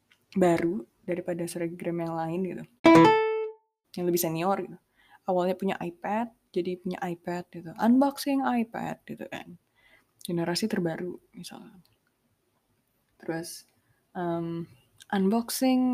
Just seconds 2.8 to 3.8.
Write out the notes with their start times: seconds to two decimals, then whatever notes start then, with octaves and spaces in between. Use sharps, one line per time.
2.86 E4
2.95 E3
3.04 A4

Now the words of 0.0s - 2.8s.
baru daripada Studygram yang lain gitu,